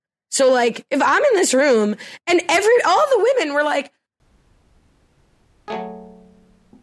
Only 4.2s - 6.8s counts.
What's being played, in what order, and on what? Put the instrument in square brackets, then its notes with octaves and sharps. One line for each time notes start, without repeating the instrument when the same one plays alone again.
[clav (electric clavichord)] F#3 A3 G#4